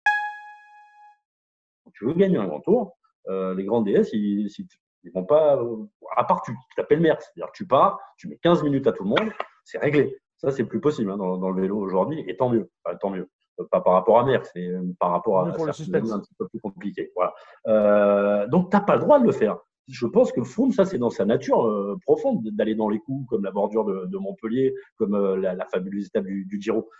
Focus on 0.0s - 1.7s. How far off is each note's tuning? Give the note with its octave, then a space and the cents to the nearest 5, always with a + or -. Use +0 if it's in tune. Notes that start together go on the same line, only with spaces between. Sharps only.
G#5 +10